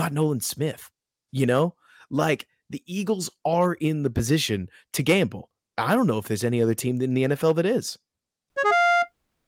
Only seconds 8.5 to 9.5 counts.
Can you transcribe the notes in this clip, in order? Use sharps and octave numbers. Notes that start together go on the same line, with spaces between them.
C#5
G#4
F5